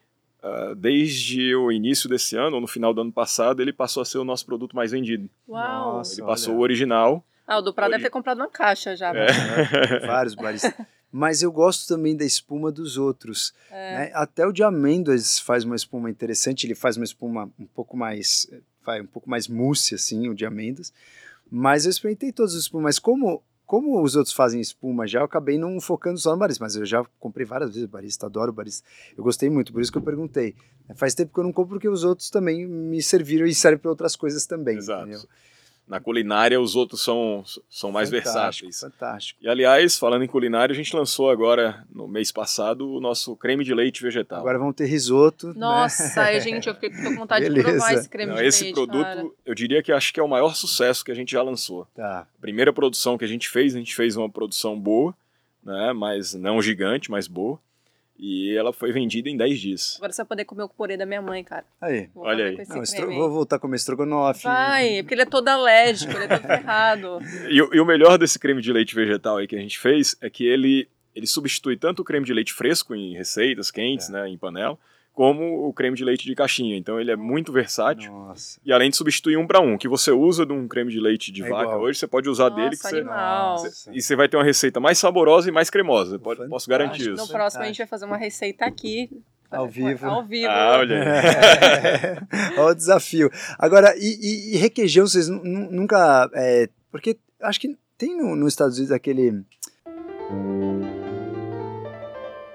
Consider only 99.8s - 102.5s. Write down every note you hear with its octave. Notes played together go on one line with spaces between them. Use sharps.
E4
F4
G4
A4
G2 A#4
G4
D4
E4
G4
F4
G4
A2 F4
G4
A#4
A4
D5
E5
D5
C5
D5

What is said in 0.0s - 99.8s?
ah, desde o início desse ano, ou no final do ano passado, ele passou a ser o nosso produto mais vendido. Uau! Nossa. Ele passou olha. o original. Ah, o do Prado deve ter comprado uma caixa já. É. né? Vários baristas. Mas eu gosto também da espuma dos outros. É. né? Até o de amêndoas faz uma espuma interessante. Ele faz uma espuma um pouco mais, vai um pouco mais mousse assim, o de amêndoas. Mas eu experimentei todos os espumas. Mas como como os outros fazem espuma já, eu acabei não focando só no barista. Mas eu já comprei várias vezes o barista, adoro o barista. Eu gostei muito, por isso que eu perguntei. Faz tempo que eu não compro porque os outros também me serviram e servem para outras coisas também. Exato. entendeu? Na culinária, os outros são, são mais Fantástico, versáteis. Fantástico. E aliás, falando em culinária, a gente lançou agora, no mês passado, o nosso creme de leite vegetal. Agora vamos ter risoto. né? Nossa, ai, gente, eu fiquei com vontade de Beleza. provar esse creme Não, de esse leite, produto, cara. eu diria que acho que é o maior sucesso que a gente já lançou. Tá. A primeira produção que a gente fez, a gente fez uma produção boa, né, mas não gigante, mas boa. E ela foi vendida em 10 dias. Agora você vai poder comer o purê da minha mãe, cara. Aí. Vou Olha aí. Não, estro- vou voltar a comer estrogonofe. Vai, porque ele é todo alérgico, ele é todo ferrado. E, o- e o melhor desse creme de leite vegetal aí que a gente fez é que ele, ele substitui tanto o creme de leite fresco em receitas quentes, É. né, em panela, como o creme de leite de caixinha. Então ele é muito versátil. Nossa. E além de substituir um para um, que você usa de um creme de leite de É vaca igual. hoje, você pode usar Nossa, dele que você. Nossa. e você vai ter uma receita mais saborosa e mais cremosa. Pode, posso garantir No isso. próximo a gente vai fazer uma receita aqui. Ao vivo. Ao vivo. Ah, olha. Olha o desafio. Agora, e, e- e requeijão, vocês nu- nu- nunca. é, porque acho que tem no- nos Estados Unidos aquele.